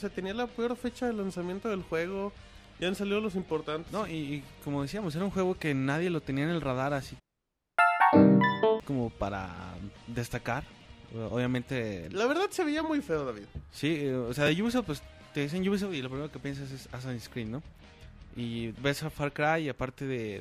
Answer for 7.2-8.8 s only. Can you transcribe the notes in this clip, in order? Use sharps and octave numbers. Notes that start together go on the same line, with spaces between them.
F5 A5 E6
F#5 G5 A5 A#5 C#6
G2 C3 D#3 D4
B5 A6
A3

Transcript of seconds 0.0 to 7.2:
o sea, tenía la peor fecha de lanzamiento del juego. Ya han salido los importantes. No, y, y como decíamos, era un juego que nadie lo tenía en el radar así